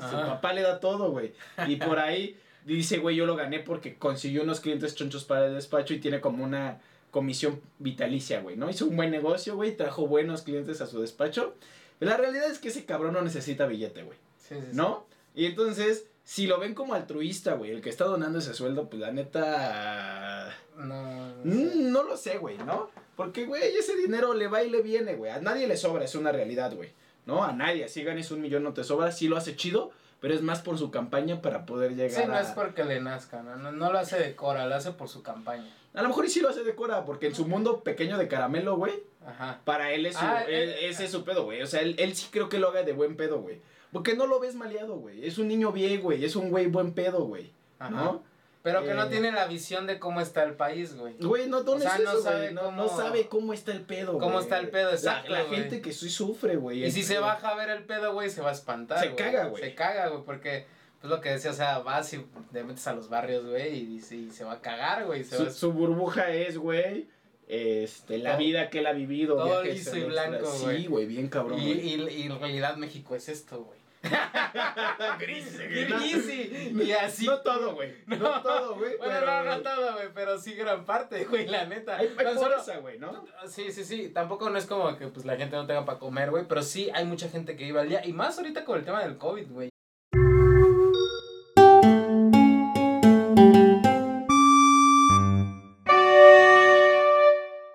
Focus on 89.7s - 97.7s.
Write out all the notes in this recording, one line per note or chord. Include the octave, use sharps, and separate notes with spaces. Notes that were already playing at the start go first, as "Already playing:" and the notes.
C2 A2 C3 F#4
A#4
G4
A3
C#4
C#4
A3
G3
G3
C4
C#4 D6
G2
F#4 D5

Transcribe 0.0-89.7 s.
Su papá le da todo, güey. Y por ahí dice, güey, yo lo gané porque consiguió unos clientes chonchos para el despacho y tiene como una comisión vitalicia, güey, ¿no? Hizo un buen negocio, güey, trajo buenos clientes a su despacho. La realidad es que ese cabrón no necesita billete, güey. Sí, sí, sí. ¿No? Y entonces, si lo ven como altruista, güey, el que está donando ese sueldo, pues la neta... No, no sé. Mm, No lo sé, güey, ¿no? Porque, güey, ese dinero le va y le viene, güey. A nadie le sobra, es una realidad, güey. ¿No? A nadie. Así ganes un millón no te sobra, sí lo hace chido, pero es más por su campaña para poder llegar Sí, no a... es porque le nazca, ¿no? No, no lo hace de Cora, lo hace por su campaña. A lo mejor y sí lo hace de Cora, porque en su mundo pequeño de caramelo, güey, Ajá. para él es su, Ah, él- eh, ese es su pedo, güey. O sea, él, él sí creo que lo haga de buen pedo, güey. Porque no lo ves maleado, güey. Es un niño bien, güey. Es un güey buen pedo, güey. Ajá. ¿No? Pero que no Eh, tiene la visión de cómo está el país, güey. Güey, no, no O sea, es no sabe. No, cómo- no sabe cómo está el pedo, Cómo güey. está el pedo, exacto, La, gente que sí sufre, güey. Y si se baja a ver el pedo, güey, se va a espantar. Se caga, güey. Se caga, güey, porque, pues lo que decía, o sea, vas y te metes a los barrios, güey, y, dice- y se va a cagar, güey. se Su, va a- su burbuja es, güey, este, la Todo- vida que él ha vivido. todo liso y blanco, güey. Sí, güey, bien cabrón, y, güey. y, y en realidad México es esto, güey. Gris, Gris y, y así. No todo, güey. No, todo, güey. Bueno, pero, no, no todo, güey, pero sí gran parte, güey, la neta. Hay, hay Tan solo- pobreza, güey, ¿no? Sí, sí, sí. Tampoco no es como que pues la gente no tenga para comer, güey. Pero sí hay mucha gente que iba al día. Y más ahorita con el tema del COVID, güey.